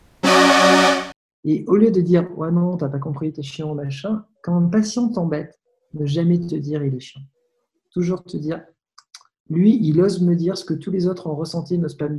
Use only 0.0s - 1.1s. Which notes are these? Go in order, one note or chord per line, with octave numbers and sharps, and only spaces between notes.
F#3 C#4 F#4 D5 D#5